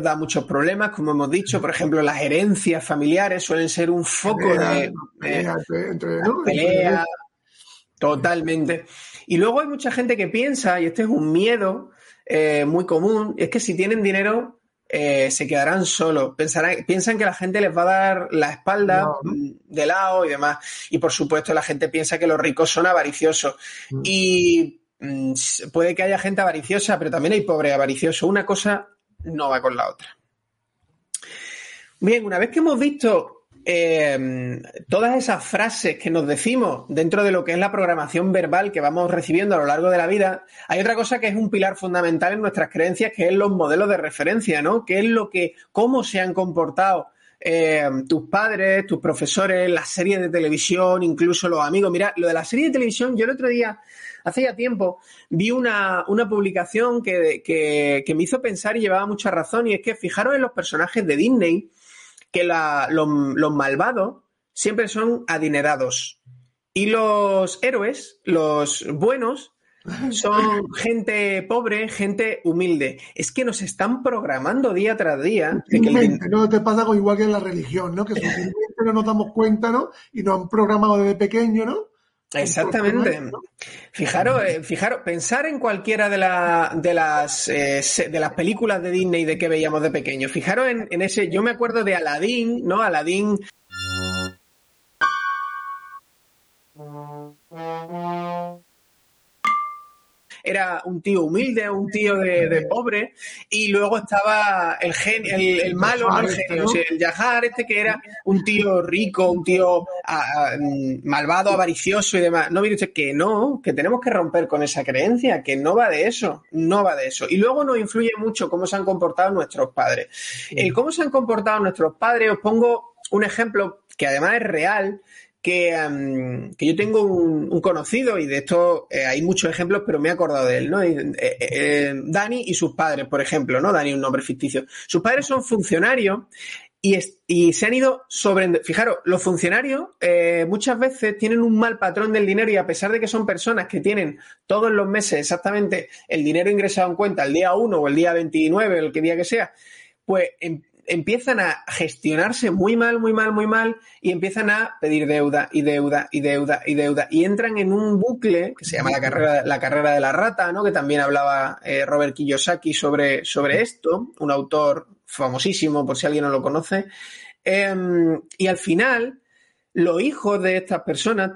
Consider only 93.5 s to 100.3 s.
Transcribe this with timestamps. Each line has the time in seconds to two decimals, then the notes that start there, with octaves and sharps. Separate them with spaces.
93.72 F#2 F6 A6
95.01 C#6 D6 F#6 G6
96.77 D3
97.53 E3
97.90 F3
99.45 D6 C7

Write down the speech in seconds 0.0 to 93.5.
da muchos problemas, como hemos dicho, por ejemplo, las herencias familiares suelen ser un foco de, pelea, totalmente. Y luego hay mucha gente que piensa, y este es un miedo eh, muy común, es que si tienen dinero eh, se quedarán solos. Pensarán, piensan que la gente les va a dar la espalda de lado y demás. Y por supuesto la gente piensa que los ricos son avariciosos. Mm. Y puede que haya gente avariciosa, pero también hay pobre avaricioso. Una cosa no va con la otra. Bien, una vez que hemos visto eh, todas esas frases que nos decimos dentro de lo que es la programación verbal que vamos recibiendo a lo largo de la vida, hay otra cosa que es un pilar fundamental en nuestras creencias, que es los modelos de referencia, ¿no? Que es lo que, cómo se han comportado eh, tus padres, tus profesores, las series de televisión, incluso los amigos. Mira, lo de la serie de televisión, yo el otro día Hace ya tiempo vi una, publicación que, me hizo pensar y llevaba mucha razón, y es que fijaros en los personajes de Disney, que los, malvados siempre son adinerados. Y los héroes, los buenos, son gente pobre, gente humilde. Es que nos están programando día tras día. ¿no? Te pasa con igual que en la religión, ¿no? Que sutilmente no nos damos cuenta, ¿no? Y nos han programado desde pequeño, ¿no? Exactamente. Fijaros, eh, fijaros, pensar en cualquiera de, de, las, eh, de las películas de Disney de que veíamos de pequeño. Fijaros en, ese, yo me acuerdo de Aladdin, ¿no? Aladdin